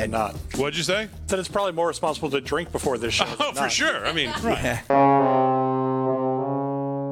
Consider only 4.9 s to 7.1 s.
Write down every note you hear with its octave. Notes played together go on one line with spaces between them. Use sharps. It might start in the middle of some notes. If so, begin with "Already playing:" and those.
Already playing: C#3
C3
C3
C#3